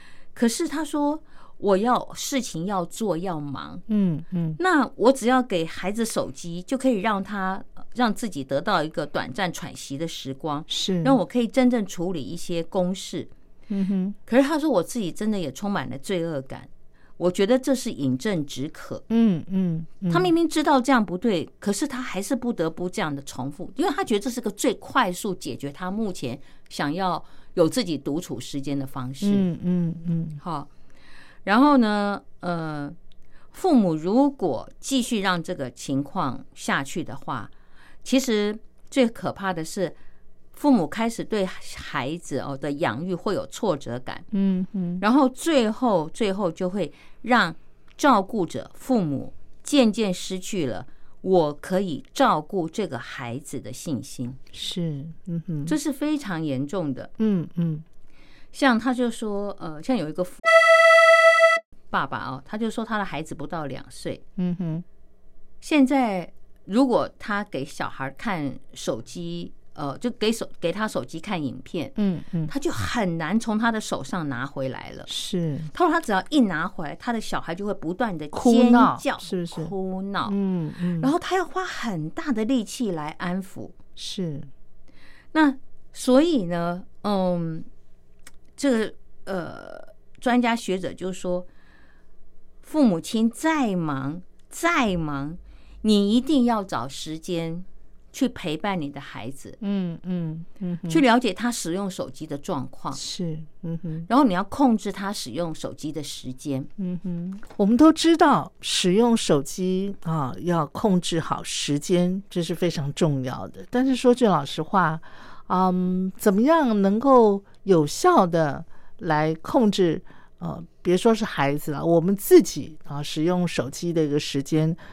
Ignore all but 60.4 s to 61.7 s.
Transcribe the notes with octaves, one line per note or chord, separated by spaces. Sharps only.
E5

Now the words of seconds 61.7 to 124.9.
爸爸哦，他就说他的孩子不到两岁，嗯哼。现在如果他给小孩看手机，呃，就给手给他手机看影片，嗯嗯他就很难从他的手上拿回来了。是，他说他只要一拿回来，他的小孩就会不断的哭尖闹叫，是不是哭闹，嗯嗯然后他要花很大的力气来安抚。是，那所以呢，嗯，这个呃，专家学者就说，父母亲再忙再忙，你一定要找时间去陪伴你的孩子，嗯嗯嗯，去了解他使用手机的状况，是，嗯哼。然后你要控制他使用手机的时间。嗯哼，我们都知道使用手机啊要控制好时间，这是非常重要的。但是说句老实话，嗯，怎么样能够有效的来控制？呃，别说是孩子了，我们自己啊使用手机的一个时间，